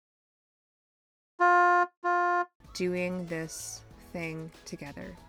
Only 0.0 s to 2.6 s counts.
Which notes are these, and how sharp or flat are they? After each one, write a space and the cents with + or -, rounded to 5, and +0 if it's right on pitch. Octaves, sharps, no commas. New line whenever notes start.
F4 +20
F4 +15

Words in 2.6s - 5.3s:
doing this thing together.